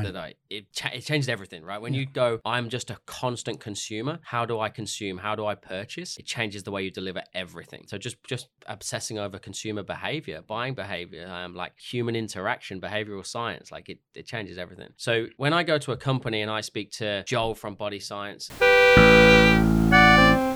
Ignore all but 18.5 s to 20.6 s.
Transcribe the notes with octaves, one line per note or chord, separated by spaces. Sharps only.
G4 B4
A1
D5 F#5
C4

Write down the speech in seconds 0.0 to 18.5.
that I it, cha- it changed everything, right? When you go, I'm just a constant consumer. How do I consume? How do I purchase? It changes the way you deliver everything. So just just obsessing over consumer behavior, buying behavior, um, like human interaction, behavioral science, like it it changes everything. So when I go to a company and I speak to Joel from Body Science,